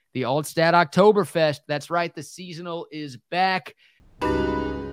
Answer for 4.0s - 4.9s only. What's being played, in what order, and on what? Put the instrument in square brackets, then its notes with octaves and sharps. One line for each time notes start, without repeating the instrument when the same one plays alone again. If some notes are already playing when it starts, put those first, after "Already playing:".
[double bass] C#2 [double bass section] G2 G#3 [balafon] C#4 F#4 G4 [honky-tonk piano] D#4 B4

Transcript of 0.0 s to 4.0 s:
the Altstadt Oktoberfest. That's right, the seasonal is back.